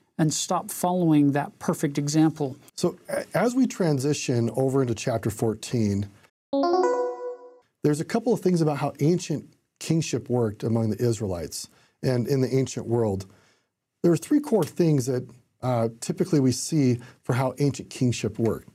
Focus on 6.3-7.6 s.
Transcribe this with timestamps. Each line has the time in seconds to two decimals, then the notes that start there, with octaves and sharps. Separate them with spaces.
6.53 C#4
6.63 F4
6.73 F#4
6.83 B4
6.93 B4